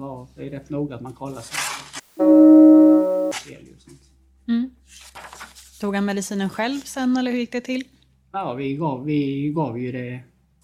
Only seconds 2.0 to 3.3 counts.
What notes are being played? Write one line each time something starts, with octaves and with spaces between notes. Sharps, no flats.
F#3 D#4